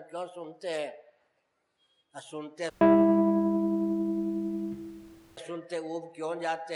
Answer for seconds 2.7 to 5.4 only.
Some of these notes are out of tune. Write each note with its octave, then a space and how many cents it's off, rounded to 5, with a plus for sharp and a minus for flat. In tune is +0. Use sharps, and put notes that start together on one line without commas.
G3 +45 E4 +0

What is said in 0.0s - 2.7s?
क्यों सुनते हैं? सुनते